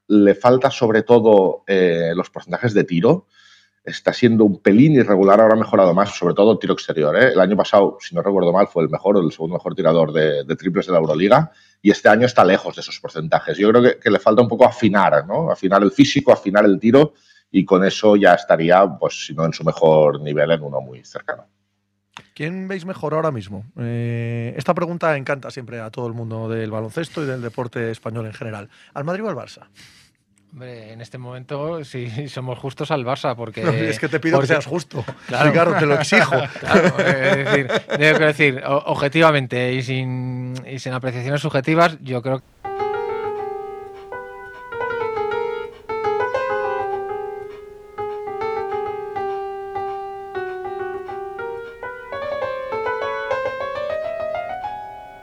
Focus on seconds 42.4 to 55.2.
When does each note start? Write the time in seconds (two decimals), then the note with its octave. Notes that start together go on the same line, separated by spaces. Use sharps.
42.65 G4
42.79 G#4
42.94 A#4
43.09 A4
43.24 G#4
43.39 G4
44.12 B4
44.72 A#4
44.81 B4
44.90 A#4
45.00 A4
45.16 G#4
45.31 A#4
45.89 A4
46.04 G#4
46.20 B4
46.34 C5
46.50 G#4
46.64 G4
46.79 G4
46.93 G4
47.09 G#4
47.98 G#4
48.27 G4
48.41 A4
48.56 G4
48.71 G#4
48.86 G#4
49.16 G4
49.75 G4
50.35 F#4
50.65 G4
50.79 F#4
50.94 F#4
51.08 G4
51.39 A#4
51.83 B4
52.12 C#5
52.22 D5
52.32 C#5
52.42 C5
52.72 A4
52.86 B4
53.02 C#5
53.31 C5
53.45 C5
53.60 C#5
53.75 D5
53.90 D#5
54.04 E5
54.20 D#5
54.34 F5
54.49 F#5
54.64 G#5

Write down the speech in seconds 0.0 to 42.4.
Le falta sobre todo eh, los porcentajes de tiro. Está siendo un pelín irregular, ahora ha mejorado más, sobre todo tiro exterior. ¿eh? El año pasado, si no recuerdo mal, fue el mejor o el segundo mejor tirador de, triples de la Euroliga. Y este año está lejos de esos porcentajes. Yo creo que, que, le falta un poco afinar, ¿no? Afinar el físico, afinar el tiro. Y con eso ya estaría, pues, si no en su mejor nivel, en uno muy cercano. ¿Quién veis mejor ahora mismo? Eh, esta pregunta encanta siempre a todo el mundo del baloncesto y del deporte español en general. ¿Al Madrid o al Barça? Hombre, en este momento, si somos justos al Barça, porque. es que te pido que seas justo. Claro, te lo exijo. Claro, es decir, tengo que decir, objetivamente y sin, y sin apreciaciones subjetivas, yo creo